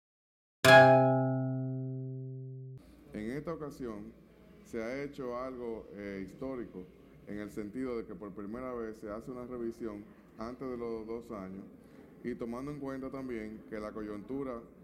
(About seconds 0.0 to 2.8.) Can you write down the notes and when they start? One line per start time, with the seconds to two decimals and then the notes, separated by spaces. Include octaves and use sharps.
0.64 C3 G#5